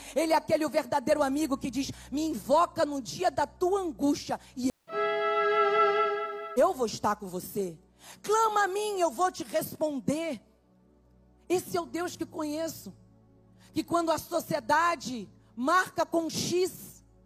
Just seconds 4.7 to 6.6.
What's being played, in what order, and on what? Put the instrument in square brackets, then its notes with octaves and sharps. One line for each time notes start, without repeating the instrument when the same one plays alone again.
[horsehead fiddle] G#4 E5